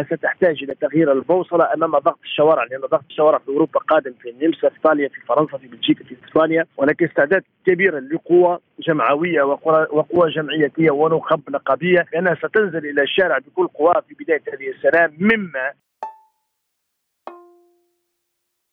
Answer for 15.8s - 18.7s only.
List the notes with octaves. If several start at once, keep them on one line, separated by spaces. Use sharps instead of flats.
A5
F4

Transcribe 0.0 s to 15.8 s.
ستحتاج إلى تغيير البوصلة أمام ضغط الشوارع لأن ضغط الشوارع في أوروبا قادم في النمسا في إيطاليا في فرنسا في بلجيكا في إسبانيا هناك استعداد كبير لقوى جمعوية وقوى جمعيتية ونخب نقابية لأنها ستنزل إلى الشارع بكل قواها في بداية هذه السنة مما